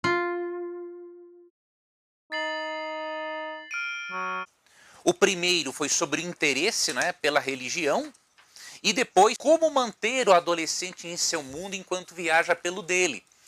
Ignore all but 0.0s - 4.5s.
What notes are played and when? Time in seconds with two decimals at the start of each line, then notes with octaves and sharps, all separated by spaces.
0.04 F4
2.32 D#4 A6 C7 F#7
3.71 F6 D7 D#7
4.12 F#3